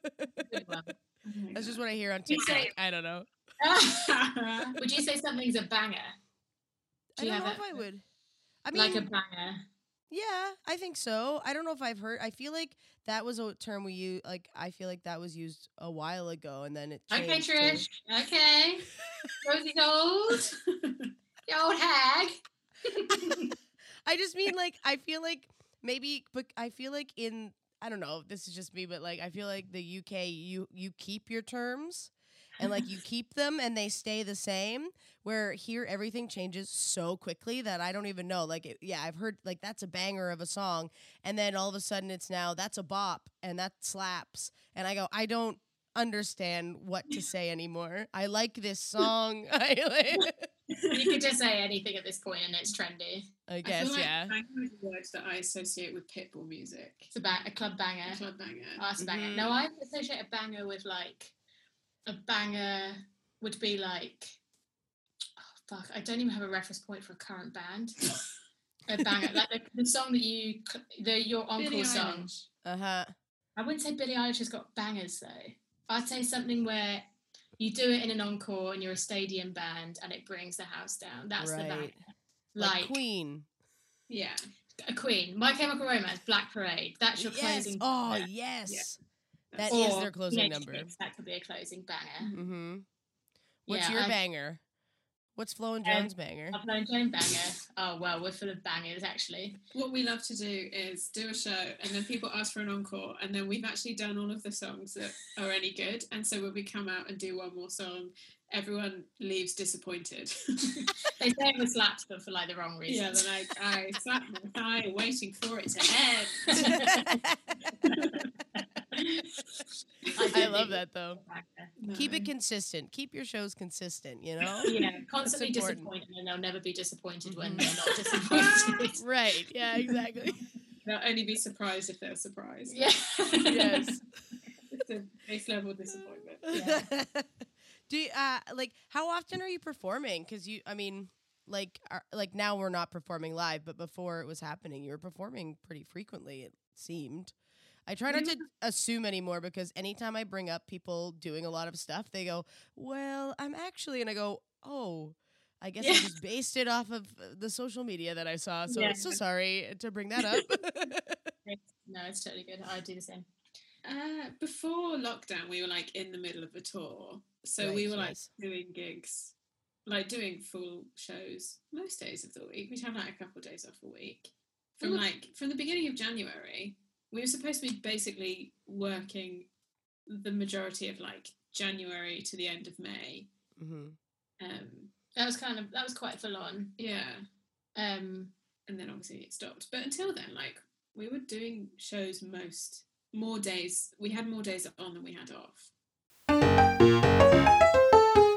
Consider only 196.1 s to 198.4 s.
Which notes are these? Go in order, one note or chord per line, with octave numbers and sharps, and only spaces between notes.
D4
F#1
G5
A#2
F#1
C#5
C#2
G#5
E5
C5
A4
G#4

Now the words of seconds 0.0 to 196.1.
Good one. My That's just what I hear on You say- TikTok. I don't know. Would you say something's a banger? I Do you don't know have if a- I would. I mean, like a banger. yeah, I think so. I don't know if I've heard. I feel like that was a term we use. Like, I feel like that was used a while ago, and then it. Okay, changed to- Trish. Okay. Rosie's old. The old hag. I just mean like I feel like maybe, but I feel like in I don't know. This is just me, but like I feel like the UK, you you keep your terms. And like you keep them and they stay the same. Where here everything changes so quickly that I don't even know. Like, it, yeah, I've heard like that's a banger of a song, and then all of a sudden it's now that's a bop and that slaps, and I go, I don't understand what to say anymore. I like this song. I, like, You could just say anything at this point and it's trendy. I I guess, feel like yeah. banger is a word that I associate with pitbull music. It's a, ba- a club banger. Club banger. Oh, that's a banger. Mhm. No, I associate a banger with like a banger would be like oh, fuck. I don't even have a reference point for a current band. a banger, like the, the song that you, the your encore Billie song. Uh huh. I wouldn't say Billie Eilish has got bangers though. I'd say something where you do it in an encore and you're a stadium band and it brings the house down. That's the banger. Right. Like, Like Queen. Yeah. a Queen, My Chemical Romance, Black Parade. That's your yes. closing. Oh, banger. yes. That That's- is their closing number. That could be a closing banger. Mm-hmm. What's Yeah, your I- banger? What's Flo and Um, Jones' banger? I've known Joan banger. Oh well, we're full of bangers actually. What we love to do is do a show and then people ask for an encore and then we've actually done all of the songs that are any good. And so when we come out and do one more song, everyone leaves disappointed. They say it was slaps, but for like the wrong reason. yeah, they're like, I slapped my thigh waiting for it to end. I don't love that though. Banger. Keep it consistent. Keep your shows consistent. You know. Yeah, constantly important. disappointed, and they'll never be disappointed when Mhm. they're not disappointed. right. Yeah. Exactly. They'll only be surprised if they're surprised. yeah. yes. It's a base level disappointment. Yeah. Do you, uh like how often are you performing? Because you, I mean, like, are, like now we're not performing live, but before it was happening, you were performing pretty frequently. It seemed. I try not to assume anymore because anytime I bring up people doing a lot of stuff, they go, "Well, I'm actually," and I go, "Oh." I guess I just based it off of uh, the social media that I saw. So Yeah. I'm so sorry to bring that up. No, it's totally good. I do the same. Uh, before lockdown, we were like in the middle of a tour, so we were like yes. doing gigs, like doing full shows most days of the week. We'd have like a couple of days off a week. From like from the beginning of January, we were supposed to be basically working the majority of like January to the end of May. hmm Um, That was kind of that was quite full on. yeah, Um, and then obviously it stopped. But until then, like we were doing shows most more days. We had more days on than we had off